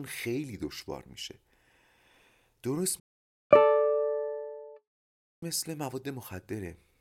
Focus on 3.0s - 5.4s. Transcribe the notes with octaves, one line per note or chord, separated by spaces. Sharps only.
A4 D5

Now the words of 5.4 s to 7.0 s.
مثل مواد مخدره.